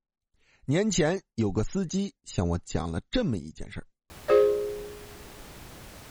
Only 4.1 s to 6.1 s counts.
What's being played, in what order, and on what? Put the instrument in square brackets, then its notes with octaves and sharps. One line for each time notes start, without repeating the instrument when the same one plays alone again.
[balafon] F4 G#4 C5 D5